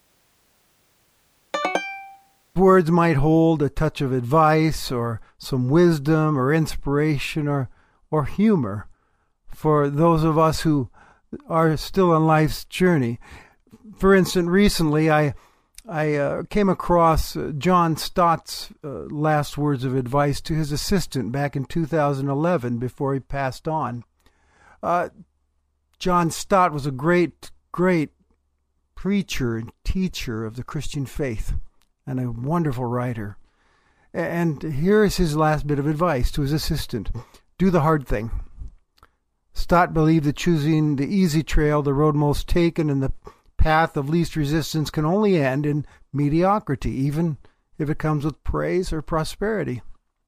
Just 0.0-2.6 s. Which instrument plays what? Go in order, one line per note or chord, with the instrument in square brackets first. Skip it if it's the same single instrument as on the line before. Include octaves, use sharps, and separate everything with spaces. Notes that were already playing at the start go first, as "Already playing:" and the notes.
[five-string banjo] D5
F#4
G5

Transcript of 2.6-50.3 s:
words might hold a touch of advice or some wisdom or inspiration or, or humor for those of us who are still on life's journey. For instance, recently I I uh, came across uh, John Stott's uh, last words of advice to his assistant back in 2011 before he passed on. Uh, John Stott was a great, great preacher and teacher of the Christian faith and a wonderful writer. And here is his last bit of advice to his assistant do the hard thing. Stott believed that choosing the easy trail, the road most taken, and the path of least resistance can only end in mediocrity, even if it comes with praise or prosperity.